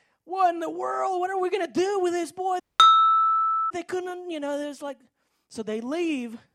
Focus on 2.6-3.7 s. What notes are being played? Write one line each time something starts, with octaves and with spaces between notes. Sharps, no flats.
E6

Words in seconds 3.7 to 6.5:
They couldn't, you know, there's like, so they leave